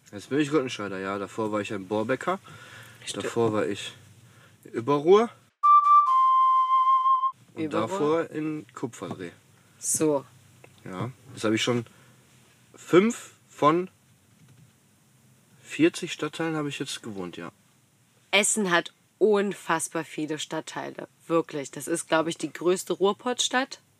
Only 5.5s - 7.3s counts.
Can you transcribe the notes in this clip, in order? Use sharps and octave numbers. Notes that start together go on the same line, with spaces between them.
D6
D6
C6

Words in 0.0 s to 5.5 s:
Jetzt bin ich Rüttenscheider, ja. Davor war ich ein Bohrbecker. Davor war ich Überruhr.